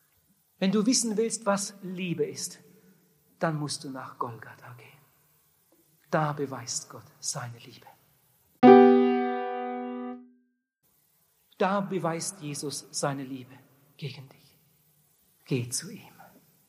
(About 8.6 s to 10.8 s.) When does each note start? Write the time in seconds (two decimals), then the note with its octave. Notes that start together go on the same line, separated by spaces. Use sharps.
8.63 B3 G4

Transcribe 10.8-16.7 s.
Da beweist Jesus seine Liebe gegen dich. Geh zu ihm.